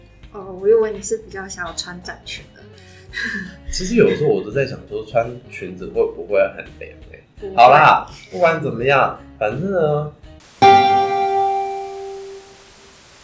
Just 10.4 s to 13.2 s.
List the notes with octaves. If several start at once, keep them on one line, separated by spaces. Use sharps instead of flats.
G4 F5 G5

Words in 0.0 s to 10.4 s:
哦，我以为你是比较想要穿短裙的。其实有时候我都在想说，穿裙子会不会很凉欸好，啦，不管怎么样，反正呢，